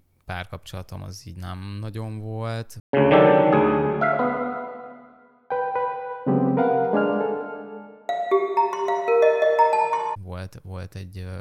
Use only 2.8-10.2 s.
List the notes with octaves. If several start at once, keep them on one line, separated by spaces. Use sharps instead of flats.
D2 C#3
D3 D#3 F#3 D4 G4 A4
D2 G#4
E5 F5
B3
B4 G5
B4
C#3 F#3 G#3 B3 C4 G4
A#4 B4 F5 F#5
G#3 D4 G#5 F6
A4
F5
G4
A#5
C6
F5
A#4
D#5
D#5
A#5
A5
C6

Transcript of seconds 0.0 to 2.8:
párkapcsolatom az így nem nagyon volt.